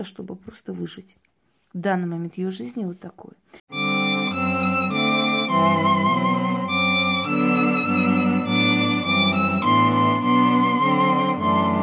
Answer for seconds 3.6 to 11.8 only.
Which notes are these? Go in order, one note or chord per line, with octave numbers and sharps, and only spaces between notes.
D3 G3 C4 D6
F#2 F#3 C4 E6
E6
D3 A3 C4 D6
G2 E3 G3 C4 C6
B2 F#3 C4
F#2 F#3 C4 D6
D3 F#3 B3 D4 E6
G2 F#3 B3 D4
A2 F#3 B3 D4 D6
F#2 E3 G3 C4 D6
E6
A2 E3 B3 D4 C6
C6
B2 F#3 B3 D4 C6
D3 F#3 C4
F#2 E3 A3 D4 C6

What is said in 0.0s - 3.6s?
чтобы просто выжить. Данный момент ее жизни вот такое.